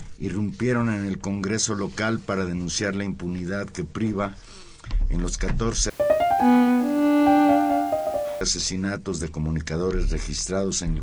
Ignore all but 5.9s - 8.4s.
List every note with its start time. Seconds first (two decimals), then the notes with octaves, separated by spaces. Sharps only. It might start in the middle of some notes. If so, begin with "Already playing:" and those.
6.00 D5
6.10 D#5
6.20 F5
6.31 G5
6.40 B3 G#5
6.83 D4
7.26 G5
7.49 F5
7.70 F5
7.92 D#5
8.07 D#5
8.14 D5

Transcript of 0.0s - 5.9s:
irrumpieron en el Congreso local para denunciar la impunidad que priva en los 14